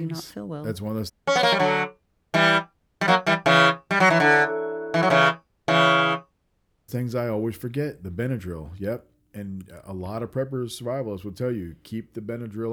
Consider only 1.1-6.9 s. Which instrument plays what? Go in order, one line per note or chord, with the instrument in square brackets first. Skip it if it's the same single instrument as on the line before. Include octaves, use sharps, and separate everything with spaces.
[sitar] C#4
B3
A#3
G3
D3 F#3
E3 G3
G3
F#3 A#3
E3 G3
C#3 E3
G3
F#3
E3
D3
E3
F#3
C#3 E3
C#3 E3